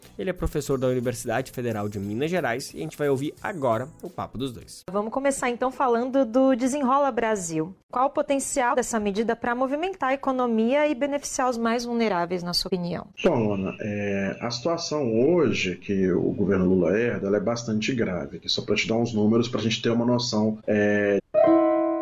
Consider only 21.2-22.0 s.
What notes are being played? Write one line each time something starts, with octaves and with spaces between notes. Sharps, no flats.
E4 C5 D#5 E5 F#5